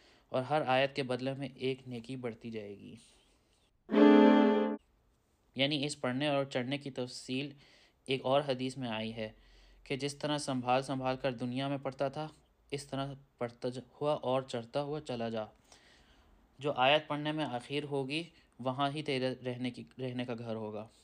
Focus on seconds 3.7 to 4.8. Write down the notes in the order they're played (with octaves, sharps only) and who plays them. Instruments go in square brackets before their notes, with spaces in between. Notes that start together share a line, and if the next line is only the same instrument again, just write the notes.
[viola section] A3 C4 D4 G#4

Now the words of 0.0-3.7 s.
اور ہر آیت کے بدلے میں ایک نیکی بڑھتی جائے گی۔